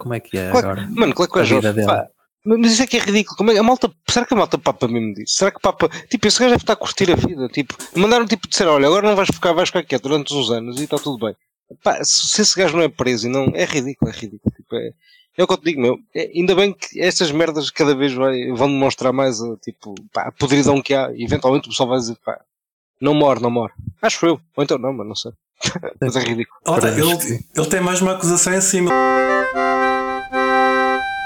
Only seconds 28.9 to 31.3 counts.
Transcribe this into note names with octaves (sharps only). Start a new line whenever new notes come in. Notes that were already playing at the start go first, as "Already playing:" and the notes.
Already playing: C4 G4
C5
D5
C5
C4 G4 F5
G5
G5
C4 G4 G5